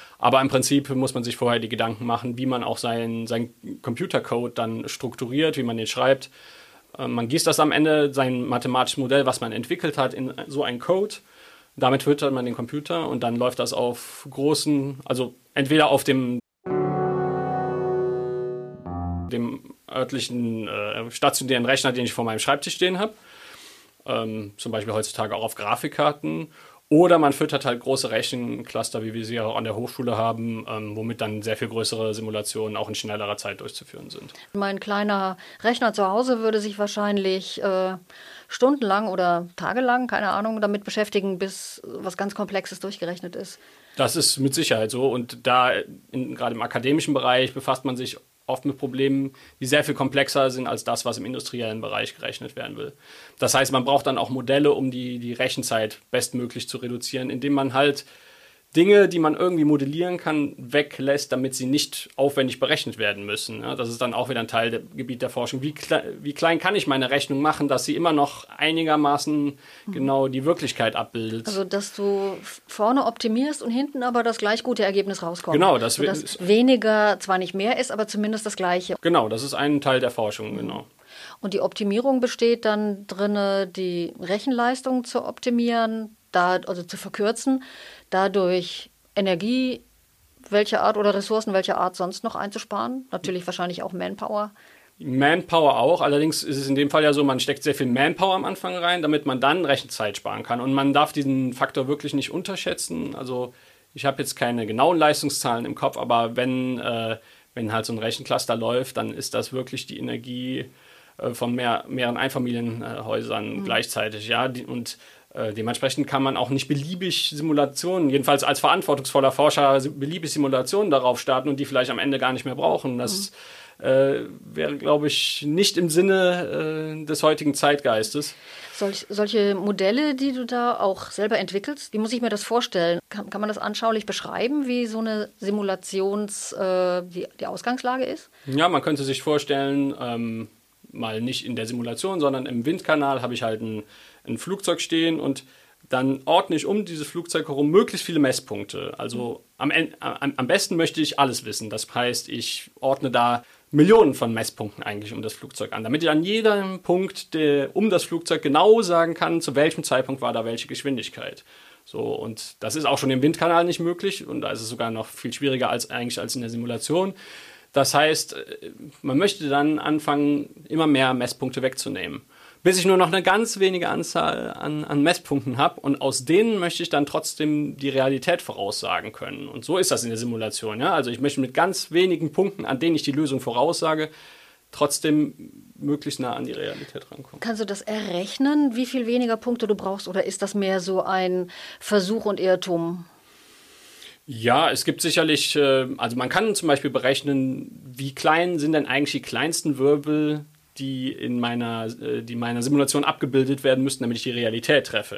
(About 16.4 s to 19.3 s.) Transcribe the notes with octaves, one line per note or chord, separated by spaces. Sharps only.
A#1 F2 B2 D3 F#3 F#4
F2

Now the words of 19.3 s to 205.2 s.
dem örtlichen äh, stationären Rechner, den ich vor meinem Schreibtisch stehen habe, ähm, zum Beispiel heutzutage auch auf Grafikkarten oder man füttert halt große Rechencluster, wie wir sie auch an der Hochschule haben, ähm, womit dann sehr viel größere Simulationen auch in schnellerer Zeit durchzuführen sind. Mein kleiner Rechner zu Hause würde sich wahrscheinlich äh, stundenlang oder tagelang, keine Ahnung, damit beschäftigen, bis was ganz Komplexes durchgerechnet ist. Das ist mit Sicherheit so. Und da, in, gerade im akademischen Bereich, befasst man sich oft mit Problemen, die sehr viel komplexer sind als das, was im industriellen Bereich gerechnet werden will. Das heißt, man braucht dann auch Modelle, um die, die Rechenzeit bestmöglich zu reduzieren, indem man halt Dinge, die man irgendwie modellieren kann, weglässt, damit sie nicht aufwendig berechnet werden müssen. Ja, das ist dann auch wieder ein Teil der Gebiet der Forschung. Wie, kle wie klein kann ich meine Rechnung machen, dass sie immer noch einigermaßen mhm. genau die Wirklichkeit abbildet? Also, dass du vorne optimierst und hinten aber das gleich gute Ergebnis rauskommt. Genau, das dass weniger zwar nicht mehr ist, aber zumindest das gleiche. Genau, das ist ein Teil der Forschung, mhm. genau. Und die Optimierung besteht dann drin, die Rechenleistung zu optimieren, da, also zu verkürzen dadurch Energie welcher Art oder Ressourcen welcher Art sonst noch einzusparen. Natürlich wahrscheinlich auch Manpower. Manpower auch, allerdings ist es in dem Fall ja so, man steckt sehr viel Manpower am Anfang rein, damit man dann Rechenzeit sparen kann. Und man darf diesen Faktor wirklich nicht unterschätzen. Also ich habe jetzt keine genauen Leistungszahlen im Kopf, aber wenn, äh, wenn halt so ein Rechencluster läuft, dann ist das wirklich die Energie äh, von mehr, mehreren Einfamilienhäusern mhm. gleichzeitig. Ja, die, und dementsprechend kann man auch nicht beliebig Simulationen, jedenfalls als verantwortungsvoller Forscher, beliebig Simulationen darauf starten und die vielleicht am Ende gar nicht mehr brauchen. Das mhm. äh, wäre, glaube ich, nicht im Sinne äh, des heutigen Zeitgeistes. Solch, solche Modelle, die du da auch selber entwickelst, wie muss ich mir das vorstellen? Kann, kann man das anschaulich beschreiben, wie so eine Simulations, äh, die, die Ausgangslage ist? Ja, man könnte sich vorstellen, ähm, mal nicht in der Simulation, sondern im Windkanal habe ich halt ein, ein Flugzeug stehen und dann ordne ich um dieses Flugzeug herum möglichst viele Messpunkte. Also am, am, am besten möchte ich alles wissen. Das heißt, ich ordne da Millionen von Messpunkten eigentlich um das Flugzeug an, damit ich an jedem Punkt der, um das Flugzeug genau sagen kann, zu welchem Zeitpunkt war da welche Geschwindigkeit. So, und das ist auch schon im Windkanal nicht möglich und da ist es sogar noch viel schwieriger als eigentlich als in der Simulation. Das heißt, äh, man möchte dann anfangen, immer mehr Messpunkte wegzunehmen. Bis ich nur noch eine ganz wenige Anzahl an, an Messpunkten habe und aus denen möchte ich dann trotzdem die Realität voraussagen können. Und so ist das in der Simulation. Ja? Also ich möchte mit ganz wenigen Punkten, an denen ich die Lösung voraussage, trotzdem möglichst nah an die Realität rankommen. Kannst du das errechnen, wie viel weniger Punkte du brauchst, oder ist das mehr so ein Versuch und Irrtum? Ja, es gibt sicherlich, äh, also man kann zum Beispiel berechnen, wie klein sind denn eigentlich die kleinsten Wirbel, die in meiner, äh, die meiner Simulation abgebildet werden müssten, damit ich die Realität treffe.